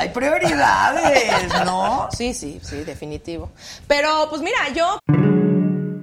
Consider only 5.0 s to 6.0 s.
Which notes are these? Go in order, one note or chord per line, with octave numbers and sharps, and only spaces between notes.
D3 E3 F#3 G#3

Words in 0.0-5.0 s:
hay prioridades, ¿no? Sí, sí, sí, definitivo. Pero pues mira, yo